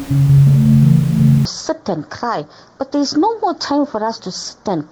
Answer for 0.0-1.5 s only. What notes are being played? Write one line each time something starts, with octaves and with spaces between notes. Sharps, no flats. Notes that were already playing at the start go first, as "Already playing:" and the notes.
Already playing: C#4
C#3
C#3
A3
C#3
E3
A3
C#3